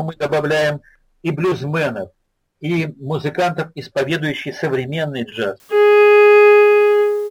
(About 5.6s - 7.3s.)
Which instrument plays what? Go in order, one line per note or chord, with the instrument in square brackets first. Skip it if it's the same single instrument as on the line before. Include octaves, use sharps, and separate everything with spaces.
[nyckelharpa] G#4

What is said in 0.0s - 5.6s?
мы добавляем и блюзменов, и музыкантов, исповедующих современный джаз,